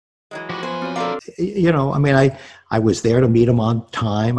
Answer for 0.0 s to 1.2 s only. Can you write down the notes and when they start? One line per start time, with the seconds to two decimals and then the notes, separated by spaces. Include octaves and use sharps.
0.31 E3 F#3 G#3
0.50 F3 F#4 G4 B4
0.63 F#2 B3 C5 G#5
0.82 C4 F#4 C#5
0.96 D4 A4 A#4 D5 F5 C6 D6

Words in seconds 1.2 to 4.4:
you know, I mean, I I was there to meet him on time.